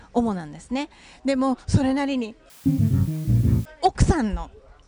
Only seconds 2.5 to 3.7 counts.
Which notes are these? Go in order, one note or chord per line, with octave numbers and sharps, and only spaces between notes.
D#3 C4 C#4
G#2 D3 A3
G#1 F#2 C3
D#3
A#1 G2 A#2
B1 E2 A2 C3